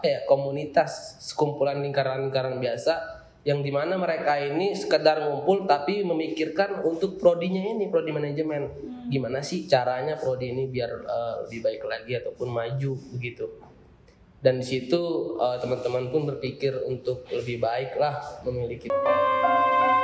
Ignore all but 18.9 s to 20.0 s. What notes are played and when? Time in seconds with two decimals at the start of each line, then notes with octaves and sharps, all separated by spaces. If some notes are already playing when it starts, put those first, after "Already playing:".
Already playing: C#5
19.05 C5 D5
19.43 F5
19.81 F#5